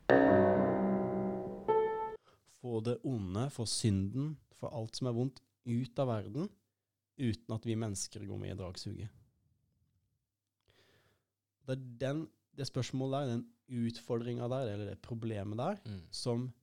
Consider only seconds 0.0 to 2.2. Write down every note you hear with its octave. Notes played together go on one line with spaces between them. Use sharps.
B1 F#3 C#4
G2
C2
A4